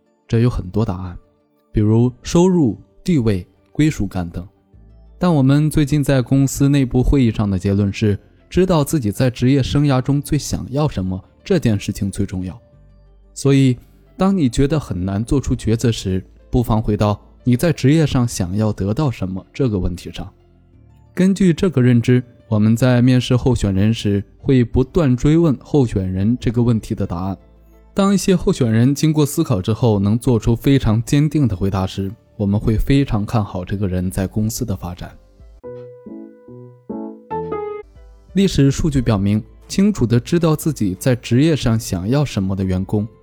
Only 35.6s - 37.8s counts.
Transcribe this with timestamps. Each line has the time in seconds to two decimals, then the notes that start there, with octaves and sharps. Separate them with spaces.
35.64 B2 B4
36.06 A3 C#4 E4
36.48 B2
36.89 A3 C#4 E4
37.31 E2 A4
37.52 G#4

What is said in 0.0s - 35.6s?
这有很多答案，比如收入、地位、归属感等。但我们最近在公司内部会议上的结论是：知道自己在职业生涯中最想要什么，这件事情最重要。所以，当你觉得很难做出抉择时，不妨回到你在职业上想要得到什么这个问题上。根据这个认知。我们在面试候选人时，会不断追问候选人这个问题的答案。当一些候选人经过思考之后，能做出非常坚定的回答时，我们会非常看好这个人在公司的发展。